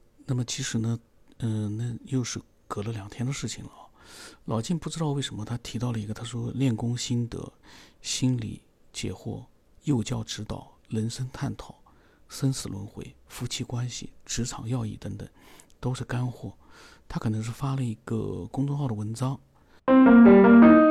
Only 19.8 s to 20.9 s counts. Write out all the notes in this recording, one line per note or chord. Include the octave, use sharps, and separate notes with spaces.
C4
A#3
G3
A#3
D#4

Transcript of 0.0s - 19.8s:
那么其实呢，嗯，那又是隔了两天的事情了。老金不知道为什么他提到了一个，他说练功心得、心理解惑、幼教指导、人生探讨。生死轮回、夫妻关系、职场要义等等，都是干货。他可能是发了一个公众号的文章，